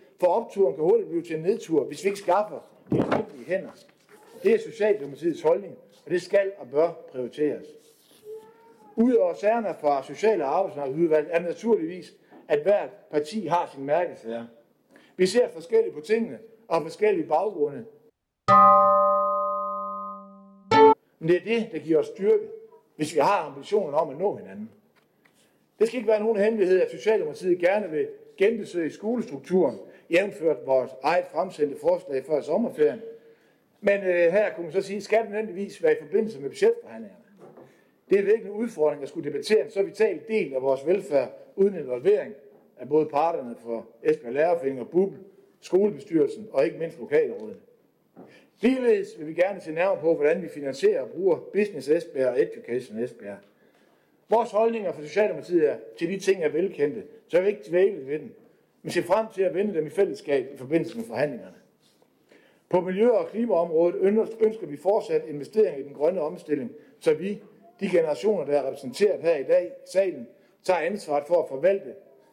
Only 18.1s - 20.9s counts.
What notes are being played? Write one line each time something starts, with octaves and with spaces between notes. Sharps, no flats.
G3 C6 D#6
C#4 A4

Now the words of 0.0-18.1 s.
For opturen kan hurtigt blive til en nedtur, hvis vi ikke skaffer de nødvendige hænder. Det er Socialdemokratiets holdning, og det skal og bør prioriteres. Udover sagerne fra Sociale og Arbejdsmarkedsudvalg er det naturligvis, at hvert parti har sin mærkesager. Vi ser forskelligt på tingene og forskellige baggrunde,